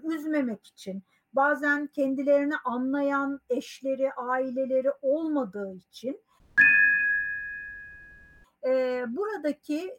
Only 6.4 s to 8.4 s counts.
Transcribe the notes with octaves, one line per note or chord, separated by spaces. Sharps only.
G#6 A6 D#7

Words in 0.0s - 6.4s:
üzmemek için bazen kendilerini anlayan eşleri, aileleri olmadığı için